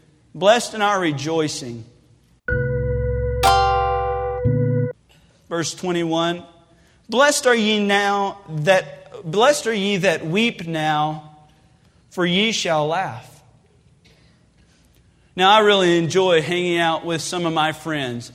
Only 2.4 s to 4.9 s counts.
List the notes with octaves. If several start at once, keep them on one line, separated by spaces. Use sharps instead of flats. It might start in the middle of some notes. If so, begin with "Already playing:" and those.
C2 A2 B4
G4 F5 C6
A#2 D3 B3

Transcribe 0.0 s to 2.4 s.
blessed in our rejoicing.